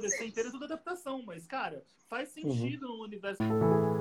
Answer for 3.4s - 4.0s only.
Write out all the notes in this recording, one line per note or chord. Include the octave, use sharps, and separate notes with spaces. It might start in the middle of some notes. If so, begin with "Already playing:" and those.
Already playing: A2
A4
E3 A4
G#4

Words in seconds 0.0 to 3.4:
DC inteira é tudo adaptação, mas, cara, faz Uhum. sentido no universo